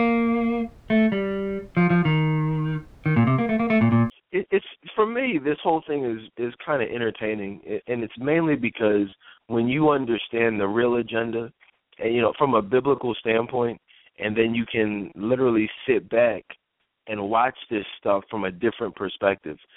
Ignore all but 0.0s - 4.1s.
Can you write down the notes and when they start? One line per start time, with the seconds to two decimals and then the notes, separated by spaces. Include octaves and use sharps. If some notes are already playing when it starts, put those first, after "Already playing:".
Already playing: A#3
0.90 A3
1.12 G3
1.77 F3
1.90 F3
2.05 D#3
3.06 D#3
3.16 A#2
3.27 C3
3.38 A#3
3.49 A3
3.59 A#3
3.70 A3
3.81 A#2
3.92 A#2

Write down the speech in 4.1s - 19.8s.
it, it's for me this whole thing is is kind of entertaining and it's mainly because when you understand the real agenda and you know from a biblical standpoint and then you can literally sit back and watch this stuff from a different perspective.